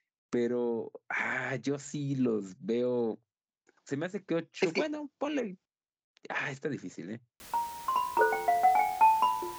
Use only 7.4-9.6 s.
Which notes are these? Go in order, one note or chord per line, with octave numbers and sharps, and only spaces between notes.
A#5
C6
B5
F4 A4 C5 A#5
G5
F5
F#5
G#5
G5
A5
B5
F4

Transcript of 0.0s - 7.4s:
Pero, ah, yo sí los veo. Se me hace que ocho. bueno, ponle. Ah, está difícil, ¿eh?